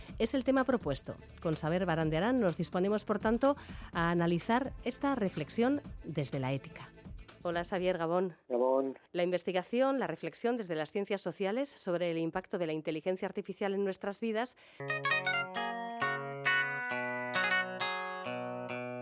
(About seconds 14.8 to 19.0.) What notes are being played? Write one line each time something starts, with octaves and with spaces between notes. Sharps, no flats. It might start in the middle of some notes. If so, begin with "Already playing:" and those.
Already playing: C#3
D#5
C#5
F#3 D#5
F#5
F5
A#3 G#4
C#3 F#4
B3 F#4
B2
F#3 F#4
G#4
F#4
F#3 G#4
B2
B2